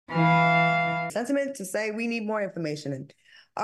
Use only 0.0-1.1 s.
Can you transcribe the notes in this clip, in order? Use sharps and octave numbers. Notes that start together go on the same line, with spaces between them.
E3 F5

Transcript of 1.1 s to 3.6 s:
sentiment to say we need more information. And all